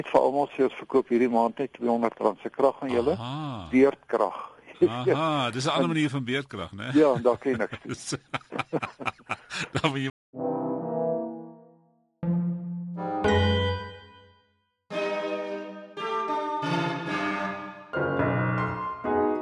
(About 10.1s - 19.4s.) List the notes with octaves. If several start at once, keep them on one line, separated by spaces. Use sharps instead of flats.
G2 C3 D#3 E3
E3 A#3
F3
G#2 G3
F#2 G#3 B4 G6 A#6
G3 B3 D#4
A3 G4
D4
C3 E3
F#2 C3 G3
F#1 F4 C5 F6
B1
C6
B3 D#4 F#4 G#4